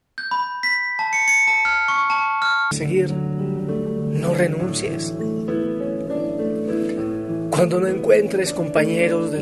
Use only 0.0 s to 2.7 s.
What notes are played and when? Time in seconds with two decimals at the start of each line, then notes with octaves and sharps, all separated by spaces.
0.18 G6
0.31 B5
0.63 B6
0.99 A5
1.13 C#7
1.28 C#7
1.47 A5
1.65 F6
1.88 C#6
2.10 A5
2.42 F6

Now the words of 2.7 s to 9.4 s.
seguir, no renuncies. Cuando no encuentres compañeros de